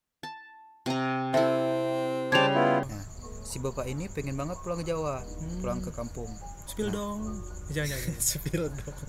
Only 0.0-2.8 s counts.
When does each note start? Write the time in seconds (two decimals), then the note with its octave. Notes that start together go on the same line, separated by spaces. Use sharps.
0.23 A5
0.86 C3 A#5
1.34 C4 E4 A4 E5
2.32 C#3 G3 C5 A5 D6 G#6 F7
2.54 B3 E4 F4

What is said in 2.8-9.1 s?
Nah, si bapak ini pengen banget pulang ke Jawa, Hmm. pulang ke kampung. spill dong jangan jangan jangan. Spill dong.